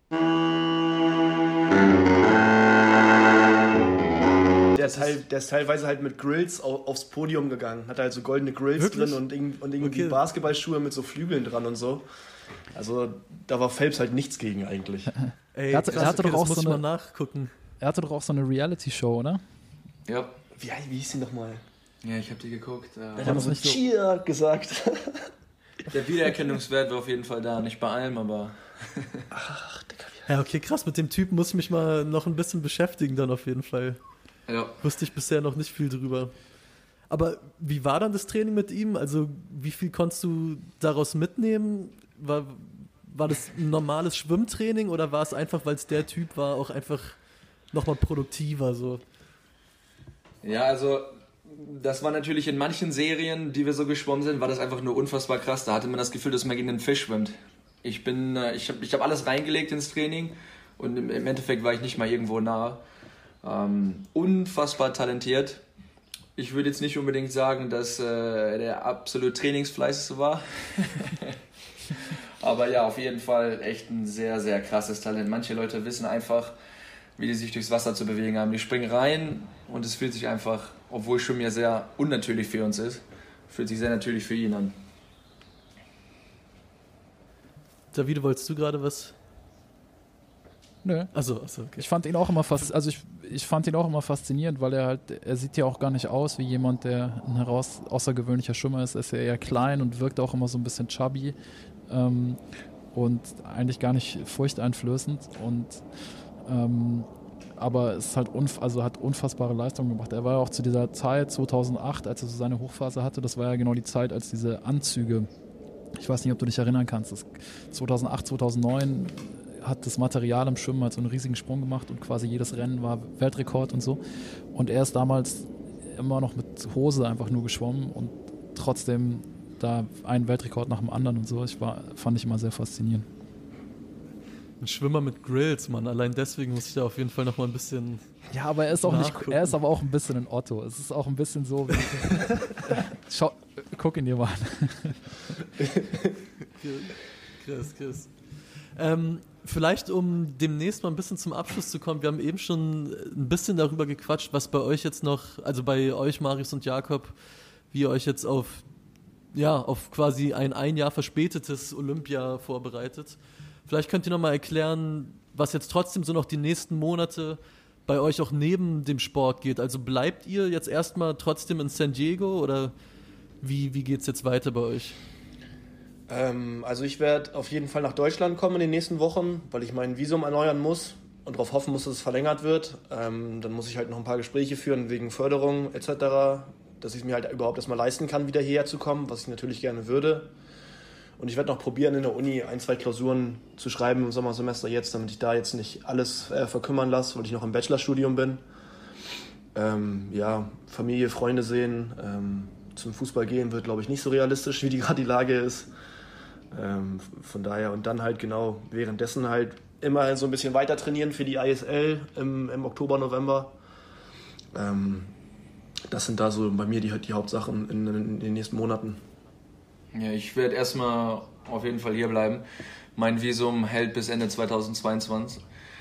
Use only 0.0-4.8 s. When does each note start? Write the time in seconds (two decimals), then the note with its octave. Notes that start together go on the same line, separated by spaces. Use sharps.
0.12 E3
1.70 G2
1.88 F#2
2.05 F#2
2.22 A2
3.74 F#2
3.97 E2
4.09 E2
4.21 F#2
4.43 F#2